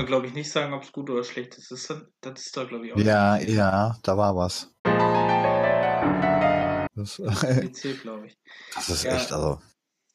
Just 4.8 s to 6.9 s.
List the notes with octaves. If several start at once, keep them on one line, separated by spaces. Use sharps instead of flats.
A#2 F3 G#3
A5 B5
G#5 A#5
G5 A5
C#5 D#5
D5 E5
E5 F#5
F#1 F#2 D3
E5 F#5
D#5 F5
D#5 F5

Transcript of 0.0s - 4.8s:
wir, glaube ich, nicht sagen, ob es gut oder schlecht ist. Das ist, das ist da, glaube ich, auch ja, ja, da war was.